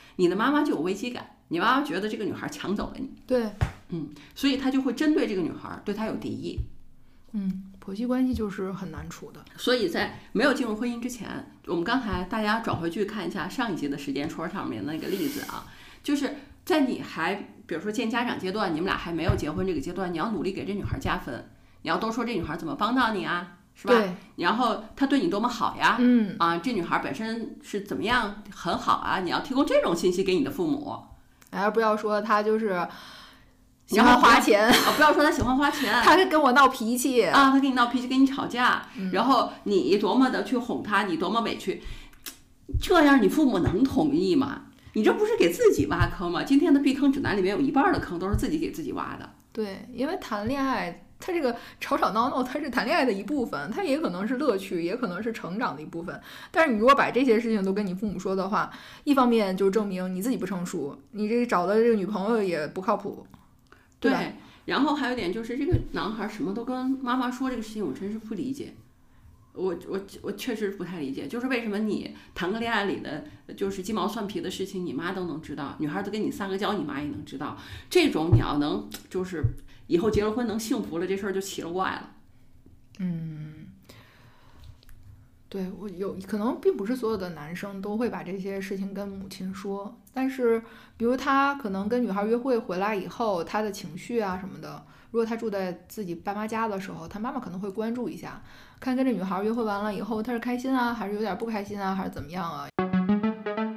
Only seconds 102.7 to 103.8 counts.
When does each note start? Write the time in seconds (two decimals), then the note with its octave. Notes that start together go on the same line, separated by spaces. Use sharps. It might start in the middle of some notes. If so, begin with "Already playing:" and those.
102.79 F#3
102.93 F#3
103.09 G#3
103.23 A3
103.46 G#3
103.57 A3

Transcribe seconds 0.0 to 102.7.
你的妈妈就有危机感，你妈妈觉得这个女孩抢走了你，对，嗯，所以她就会针对这个女孩，对她有敌意，嗯，婆媳关系就是很难处的，所以在没有进入婚姻之前，我们刚才大家转回去看一下上一集的时间戳上面那个例子啊，就是在你还。比如说见家长阶段，你们俩还没有结婚这个阶段，你要努力给这女孩加分，你要多说这女孩怎么帮到你啊，是吧？对。然后她对你多么好呀，嗯啊，这女孩本身是怎么样很好啊，你要提供这种信息给你的父母，而不要说她就是喜欢花钱啊，不要说她喜欢花钱， 她是跟我闹脾气啊，她跟你闹脾气，跟你吵架，然后你多么的去哄她，你多么委屈，这样你父母能同意吗？你这不是给自己挖坑吗？今天的避坑指南里面有一半的坑都是自己给自己挖的。对，因为谈恋爱，它这个吵吵闹闹， 它是谈恋爱的一部分，它也可能是乐趣，也可能是成长的一部分。但是你如果把这些事情都跟你父母说的话，一方面就证明你自己不成熟，你这找的这个女朋友也不靠谱。对，然后还有一点就是，这个男孩什么都跟妈妈说这个事情，我真是不理解。我我我确实不太理解，就是为什么你谈个恋爱里的就是鸡毛蒜皮的事情，你妈都能知道，女孩子跟你撒个娇，你妈也能知道。这种你要能就是以后结了婚能幸福了，这事儿就奇了怪了。嗯，对我有可能并不是所有的男生都会把这些事情跟母亲说，但是比如他可能跟女孩约会回来以后，他的情绪啊什么的。如果他住在自己爸妈家的时候，他妈妈可能会关注一下，看跟这女孩约会完了以后，他是开心啊，还是有点不开心啊，还是怎么样啊？